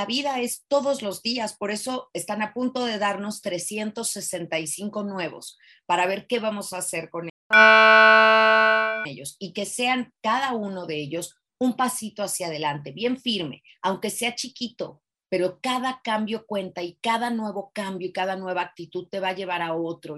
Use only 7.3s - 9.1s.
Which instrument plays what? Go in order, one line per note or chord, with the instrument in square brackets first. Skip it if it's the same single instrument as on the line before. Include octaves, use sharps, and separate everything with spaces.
[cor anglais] A3 [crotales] F#6 D7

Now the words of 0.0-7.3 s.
vida es todos los días, por eso están a punto de darnos 365 nuevos para ver qué vamos a hacer con